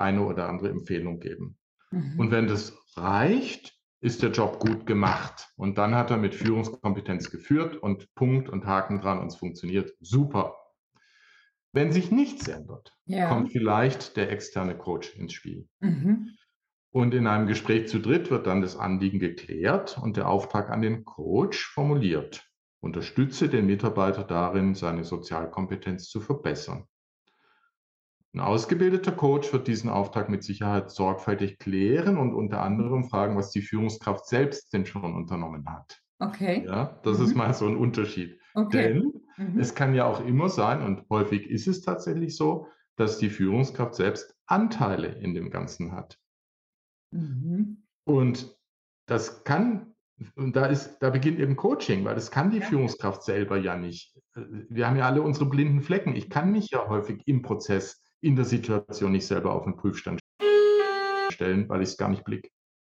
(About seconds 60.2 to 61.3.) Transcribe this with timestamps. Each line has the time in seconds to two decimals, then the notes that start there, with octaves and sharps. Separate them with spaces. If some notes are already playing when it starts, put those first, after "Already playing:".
60.40 G#4
60.80 G4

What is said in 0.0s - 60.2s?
eine oder andere Empfehlung geben. Mhm. Und wenn das reicht, ist der Job gut gemacht. Und dann hat er mit Führungskompetenz geführt und Punkt und Haken dran und es funktioniert super. Wenn sich nichts ändert, ja. kommt vielleicht der externe Coach ins Spiel. Mhm. Und in einem Gespräch zu dritt wird dann das Anliegen geklärt und der Auftrag an den Coach formuliert. Unterstütze den Mitarbeiter darin, seine Sozialkompetenz zu verbessern. Ein ausgebildeter Coach wird diesen Auftrag mit Sicherheit sorgfältig klären und unter anderem fragen, was die Führungskraft selbst denn schon unternommen hat. Okay. Ja, das mhm. ist mal so ein Unterschied. Okay. Denn mhm. es kann ja auch immer sein, und häufig ist es tatsächlich so, dass die Führungskraft selbst Anteile in dem Ganzen hat. Mhm. Und das kann, und da ist, da beginnt eben Coaching, weil das kann die ja. Führungskraft selber ja nicht. Wir haben ja alle unsere blinden Flecken. Ich kann mich ja häufig im Prozess in der Situation nicht selber auf den Prüfstand